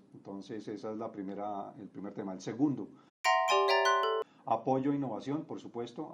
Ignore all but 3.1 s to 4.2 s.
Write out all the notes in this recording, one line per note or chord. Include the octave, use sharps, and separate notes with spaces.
E5 F#5 A#5 C6 A#6 D7
G4 D5 G#5 C6 D7
C#5 E5 G5 A#5 A6
C6 F#6 B6
A4